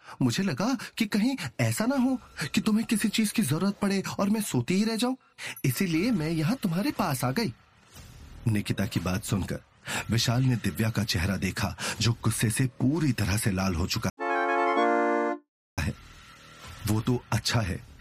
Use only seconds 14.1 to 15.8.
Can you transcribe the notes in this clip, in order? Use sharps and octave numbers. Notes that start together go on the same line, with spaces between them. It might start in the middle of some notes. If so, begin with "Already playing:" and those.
C#4 F4 A4 A5
G#5
G5
G#5
A5
C6
A#3 D4 F4 C#6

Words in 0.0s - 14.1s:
मुझे लगा कि कहीं ऐसा ना हो कि तुम्हें किसी चीज़ की ज़रूरत पड़े और मैं सोती ही रह जाऊँ। इसीलिए मैं यहाँ तुम्हारे पास आ गई। निकिता की बात सुनकर विशाल ने दिव्या का चेहरा देखा, जो गुस्से से पूरी तरह से लाल हो चुका